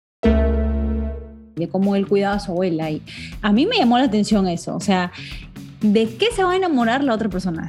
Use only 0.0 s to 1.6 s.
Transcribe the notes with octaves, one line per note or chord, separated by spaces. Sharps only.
C#2 A3 A#4 E5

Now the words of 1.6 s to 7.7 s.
de cómo él cuidaba a su abuela. Y a mí me llamó la atención eso. O sea, ¿de qué se va a enamorar la otra persona?